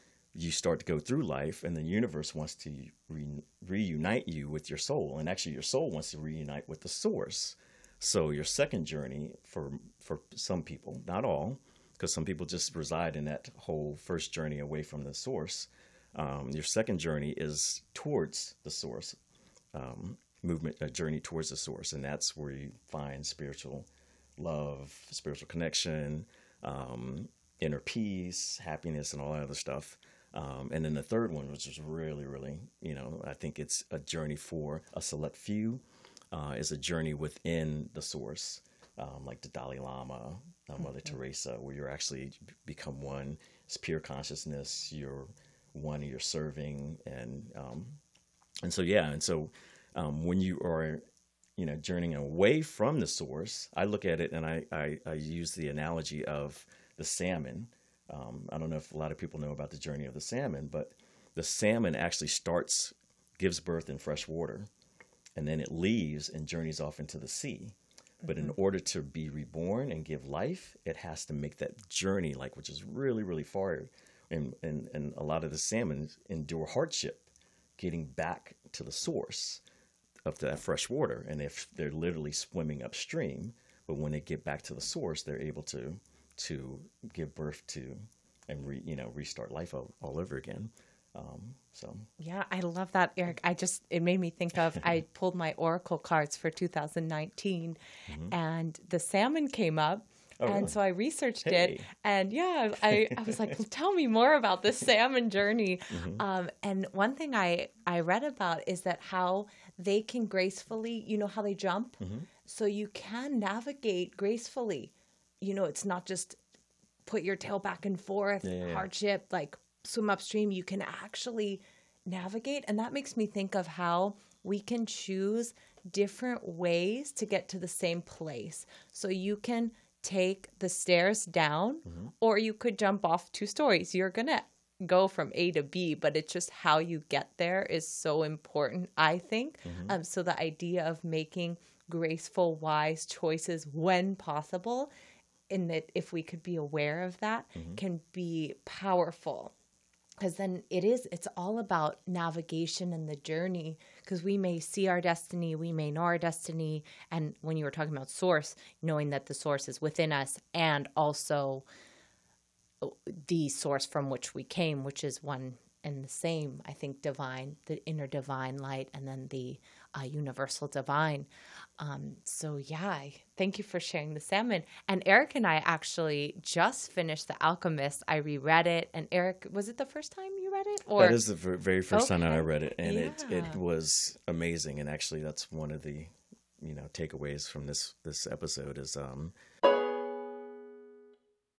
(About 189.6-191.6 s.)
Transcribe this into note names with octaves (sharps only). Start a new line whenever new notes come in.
B3 G#4 C#5 B5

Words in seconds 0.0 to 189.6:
you start to go through life, and the universe wants to re- reunite you with your soul, and actually your soul wants to reunite with the source. So your second journey for for some people, not all, because some people just reside in that whole first journey away from the source. Um, your second journey is towards the source, um, movement, a journey towards the source, and that's where you find spiritual love, spiritual connection, um, inner peace, happiness, and all that other stuff. Um, and then the third one, which is really, really, you know, I think it's a journey for a select few, uh, is a journey within the source, um, like the Dalai Lama, uh, Mother mm-hmm. Teresa, where you're actually become one. It's pure consciousness. You're one. You're serving, and um, and so yeah, and so um, when you are, you know, journeying away from the source, I look at it and I I, I use the analogy of the salmon um, I don't know if a lot of people know about the journey of the salmon, but the salmon actually starts, gives birth in fresh water, and then it leaves and journeys off into the sea. But mm-hmm. in order to be reborn and give life, it has to make that journey, like which is really, really far. And, and, and a lot of the salmon endure hardship getting back to the source of that fresh water. And if they're literally swimming upstream, but when they get back to the source, they're able to to give birth to and re, you know restart life all, all over again. Um, so yeah, I love that, Eric. I just it made me think of I pulled my oracle cards for 2019, mm-hmm. and the salmon came up. Oh, and really? so I researched hey. it, and yeah, I, I was like, well, "Tell me more about this salmon journey." Mm-hmm. Um, and one thing I I read about is that how they can gracefully, you know, how they jump, mm-hmm. so you can navigate gracefully you know, it's not just put your tail back and forth, yeah, yeah, hardship, like swim upstream. You can actually navigate. And that makes me think of how we can choose different ways to get to the same place. So you can take the stairs down, mm-hmm. or you could jump off two stories. You're going to go from A to B, but it's just how you get there is so important, I think. Mm-hmm. Um, so the idea of making graceful, wise choices when possible in that if we could be aware of that mm-hmm. can be powerful because then it is it's all about navigation and the journey because we may see our destiny we may know our destiny and when you were talking about source knowing that the source is within us and also the source from which we came which is one and the same i think divine the inner divine light and then the uh, universal divine um, so yeah, thank you for sharing the salmon. And Eric and I actually just finished The Alchemist. I reread it, and Eric, was it the first time you read it? Or that is the very first okay. time that I read it, and yeah. it it was amazing. And actually, that's one of the you know takeaways from this this episode is um,